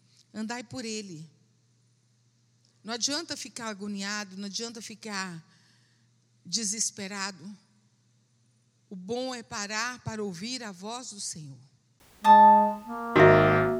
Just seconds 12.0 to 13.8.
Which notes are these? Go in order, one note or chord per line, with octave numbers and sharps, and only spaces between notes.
G#3 A5 D#6
A#3
G#1 D#3 F#4 E5